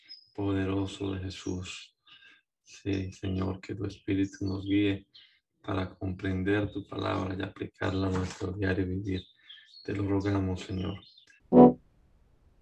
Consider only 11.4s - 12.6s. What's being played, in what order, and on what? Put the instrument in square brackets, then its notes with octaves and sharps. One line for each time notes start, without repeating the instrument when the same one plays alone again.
[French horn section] E2 D3 F#3 B3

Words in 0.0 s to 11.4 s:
poderoso de Jesús. Sí, Señor, que tu Espíritu nos guíe para comprender tu palabra y aplicarla a nuestro diario vivir. Te lo rogamos, Señor.